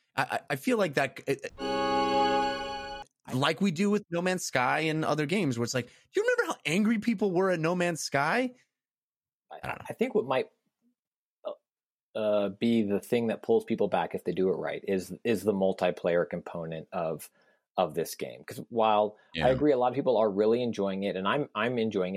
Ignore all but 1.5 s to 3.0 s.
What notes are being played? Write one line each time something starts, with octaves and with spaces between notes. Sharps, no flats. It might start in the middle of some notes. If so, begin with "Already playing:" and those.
C2 G#4 C#5 G#5 F#6